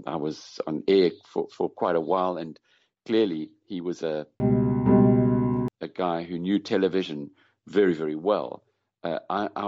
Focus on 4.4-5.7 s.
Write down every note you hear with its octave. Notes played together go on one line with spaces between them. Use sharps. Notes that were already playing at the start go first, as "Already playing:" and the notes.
Already playing: C#2 B2 G3
C#2 B2 G3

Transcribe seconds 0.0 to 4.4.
I was on air for, for quite a while, and clearly he was a,